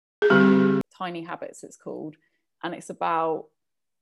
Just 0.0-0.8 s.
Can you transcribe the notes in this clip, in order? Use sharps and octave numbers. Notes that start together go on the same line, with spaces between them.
G#4
D3 G3 C4 G4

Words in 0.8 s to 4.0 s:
Tiny Habits, it's called. And it's about,